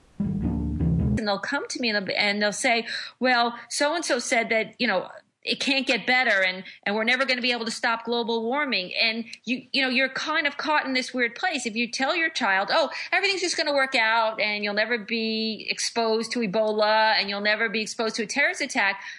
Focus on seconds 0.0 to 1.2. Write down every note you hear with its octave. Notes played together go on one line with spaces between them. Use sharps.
G#1 G3
D1 F3 A#3 D4
D2 C3 E3
C#2 B2 G#3